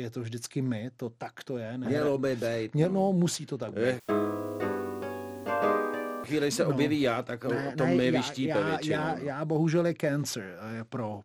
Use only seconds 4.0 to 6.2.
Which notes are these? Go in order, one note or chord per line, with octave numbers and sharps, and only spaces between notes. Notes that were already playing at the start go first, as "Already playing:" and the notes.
G#2 B3 E4
G2 B3 F#4
C#4
A#3 D4 C5 F5
G#3 B3 D#4 G4
D5